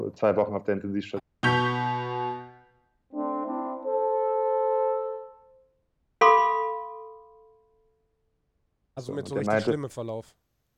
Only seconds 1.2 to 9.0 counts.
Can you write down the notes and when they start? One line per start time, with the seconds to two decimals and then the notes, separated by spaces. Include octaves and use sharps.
1.43 B2 B3 C#6 G6 B6 F7
3.13 A3 C4 D4
3.46 C4 D4 E4
3.85 A4 C5
6.21 A4 F5 B5 C6 D6